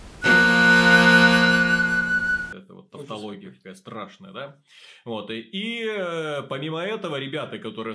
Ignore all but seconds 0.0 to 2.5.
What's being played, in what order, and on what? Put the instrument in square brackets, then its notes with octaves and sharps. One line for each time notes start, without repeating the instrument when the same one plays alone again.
[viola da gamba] F3 A#3 [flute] F#6